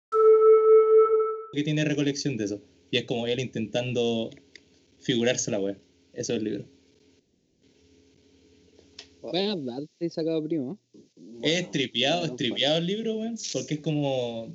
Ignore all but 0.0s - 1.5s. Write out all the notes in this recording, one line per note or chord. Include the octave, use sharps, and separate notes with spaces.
A4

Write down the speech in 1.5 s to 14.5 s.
que tiene recolección de eso. Y es como él intentando figurarse la web. Eso es el libro. Buenas tardes, sacado primo. Es tripeado, bueno, es el libro, weón, porque es como,